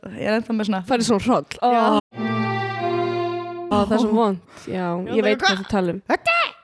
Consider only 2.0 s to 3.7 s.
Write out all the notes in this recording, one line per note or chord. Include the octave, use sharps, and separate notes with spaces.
A#2 A3 G4
A#2 G3 F4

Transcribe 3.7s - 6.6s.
það er svo vond. Já, Já, ég veit það er hvað þú tala um. Utti!